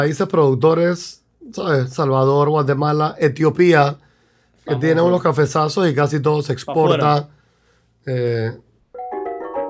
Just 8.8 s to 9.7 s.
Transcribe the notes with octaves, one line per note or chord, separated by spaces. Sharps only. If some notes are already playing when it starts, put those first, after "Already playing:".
B4 F#5
D#4 F#4 G4 D#5 G#5
A#4 F5
E4 B4 D5 E5 C#6
D4 A#4 C#5 G#5 A#5